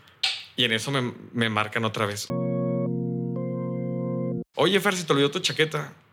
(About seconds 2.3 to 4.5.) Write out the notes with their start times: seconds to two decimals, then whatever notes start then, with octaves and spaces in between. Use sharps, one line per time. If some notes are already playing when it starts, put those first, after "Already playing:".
Already playing: C3 F3 A#3 C#5
3.36 C5